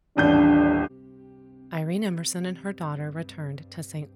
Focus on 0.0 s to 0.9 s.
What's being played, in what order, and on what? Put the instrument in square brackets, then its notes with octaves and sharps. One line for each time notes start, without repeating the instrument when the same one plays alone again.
[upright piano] D#1 A1 G6 [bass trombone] D4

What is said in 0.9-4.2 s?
Irene Emerson and her daughter returned to St.